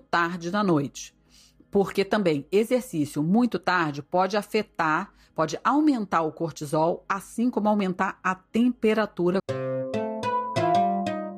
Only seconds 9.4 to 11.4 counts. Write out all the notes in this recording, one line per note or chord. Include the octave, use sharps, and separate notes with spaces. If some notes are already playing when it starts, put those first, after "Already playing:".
C3
A3
B4
E3 E4 F4
G3
D#4